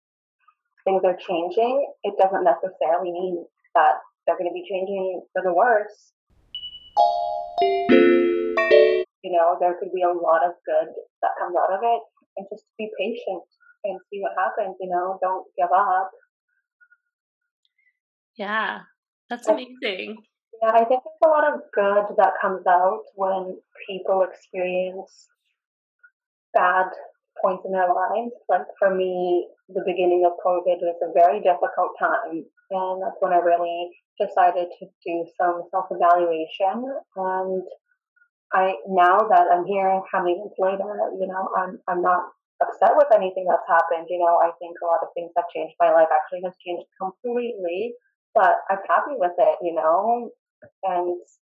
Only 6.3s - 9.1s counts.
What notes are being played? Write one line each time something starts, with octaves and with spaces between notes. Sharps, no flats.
F#7
D#5 F5 G#5
G4 F5
B3 C#4 F4 A4 C5
E5 C#6 A#6 D7 E7
F#4 A4 D5 D#5